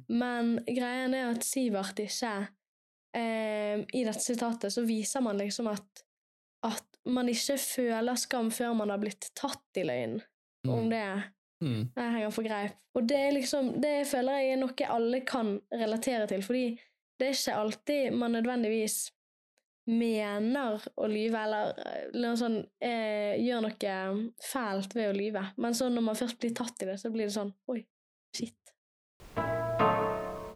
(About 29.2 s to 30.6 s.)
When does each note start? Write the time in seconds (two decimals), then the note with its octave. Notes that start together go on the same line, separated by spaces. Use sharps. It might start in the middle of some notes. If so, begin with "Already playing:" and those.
29.36 A#2 E4
29.79 F#3 A3 D#4 F4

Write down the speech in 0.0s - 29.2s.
Men greien er at Sivert ikke eh, I dette sitatet så viser man liksom at at man ikke føler skam før man har blitt tatt i løgn. Om det Mm. jeg henger for greip. Og det er liksom, det føler jeg er noe alle kan relatere til, fordi det er ikke alltid man nødvendigvis mener å lyve, eller, noe sånn, eh, gjør noe fælt ved å lyve. Men så når man først blir tatt i det, så blir det sånn Oi, shit,